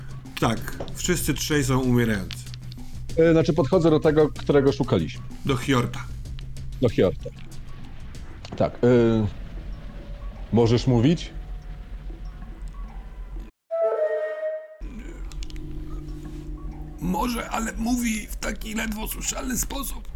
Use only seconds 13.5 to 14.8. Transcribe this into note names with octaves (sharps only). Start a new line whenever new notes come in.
E5
A4
D#5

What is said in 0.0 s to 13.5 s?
Tak, wszyscy trzej są umierający. E, Znaczy podchodzę do tego, którego szukaliśmy. Do Hjorta. Do Hjorta. Tak. e, Możesz mówić?